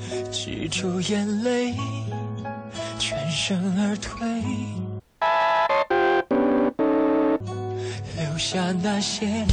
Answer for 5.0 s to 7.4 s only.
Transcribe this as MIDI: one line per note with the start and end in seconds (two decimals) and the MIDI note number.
5.22 5.66 76
5.22 5.66 80
5.22 5.66 81
5.22 5.66 83
5.69 5.82 73
5.69 5.82 75
5.69 5.82 81
5.69 5.82 84
5.90 6.20 65
5.90 6.20 67
5.90 6.20 72
5.90 6.20 79
6.31 6.69 59
6.31 6.69 61
6.31 6.69 62
6.31 6.69 67
6.79 7.36 61
6.79 7.36 63
6.79 7.36 69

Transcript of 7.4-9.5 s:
留下那些